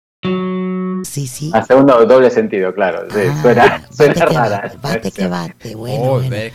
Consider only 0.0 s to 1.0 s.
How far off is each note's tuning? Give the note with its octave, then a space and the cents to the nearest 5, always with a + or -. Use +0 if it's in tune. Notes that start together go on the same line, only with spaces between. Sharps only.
F#3 +0